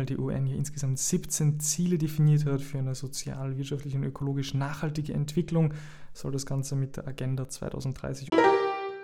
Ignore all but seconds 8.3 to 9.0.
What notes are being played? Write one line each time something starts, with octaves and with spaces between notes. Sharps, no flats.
E4
A#4
G4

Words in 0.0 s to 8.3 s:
weil die UN hier insgesamt 17 Ziele definiert hat für eine sozial, wirtschaftlich und ökologisch nachhaltige Entwicklung. Soll das Ganze mit der Agenda 2030